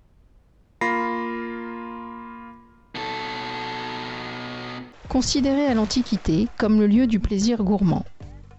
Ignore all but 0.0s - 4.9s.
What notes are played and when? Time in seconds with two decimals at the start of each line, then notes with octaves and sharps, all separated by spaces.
0.81 A#3 F4 B5 A#6 C7
2.95 B2 A4